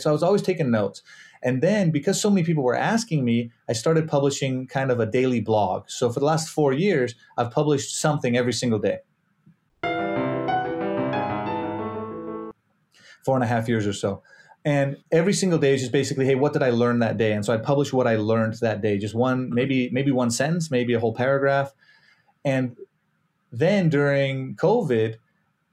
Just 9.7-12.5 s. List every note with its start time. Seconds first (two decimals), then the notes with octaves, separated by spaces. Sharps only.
9.83 E3 F5
9.99 G3
10.16 C3
10.32 E3
10.48 E3 F#5
10.65 E3
10.81 G3
10.97 C3
11.13 G#2 G#5
11.30 G#2
11.46 E3 A5
11.62 G#2
11.79 A3
11.94 A3
12.11 E3
12.27 A3